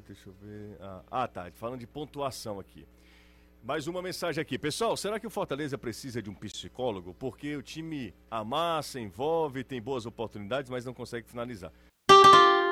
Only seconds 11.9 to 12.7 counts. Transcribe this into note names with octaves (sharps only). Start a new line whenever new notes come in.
G4
G4
F4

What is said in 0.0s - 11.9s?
Deixa eu ver. Ah, ah, tá. Falando de pontuação aqui. Mais uma mensagem aqui. Pessoal, será que o Fortaleza precisa de um psicólogo? Porque o time amassa, envolve, tem boas oportunidades, mas não consegue finalizar.